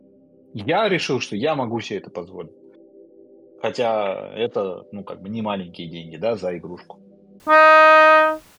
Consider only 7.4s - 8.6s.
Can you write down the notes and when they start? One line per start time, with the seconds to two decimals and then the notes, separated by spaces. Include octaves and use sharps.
7.49 D#4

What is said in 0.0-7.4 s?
Я решил, что я могу себе это позволить. Хотя это, ну, как бы не маленькие деньги, да, за игрушку.